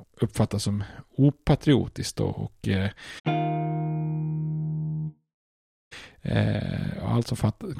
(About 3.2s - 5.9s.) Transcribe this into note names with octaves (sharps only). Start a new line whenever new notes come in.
D#2 D#3 F4 F5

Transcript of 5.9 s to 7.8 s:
eh, allt som, fatt,